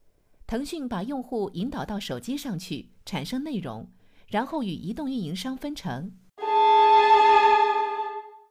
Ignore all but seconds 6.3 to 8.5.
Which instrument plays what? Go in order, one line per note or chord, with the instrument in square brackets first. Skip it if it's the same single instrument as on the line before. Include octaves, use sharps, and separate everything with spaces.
[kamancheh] G#4 A5